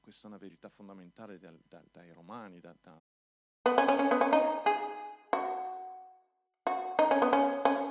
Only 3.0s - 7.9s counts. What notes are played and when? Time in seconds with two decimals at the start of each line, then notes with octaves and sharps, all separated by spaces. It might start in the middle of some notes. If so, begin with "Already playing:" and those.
3.66 B3
3.78 C#4
3.88 C#4
3.99 C#4
4.11 B3
4.21 C#4
4.33 D#4
4.66 G#4
5.33 F#4
6.67 F#4
6.99 D#4
7.11 C#4
7.22 B3
7.33 C#4
7.65 C#4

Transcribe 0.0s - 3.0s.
questa è una verità fondamentale da, da, dai Romani, da,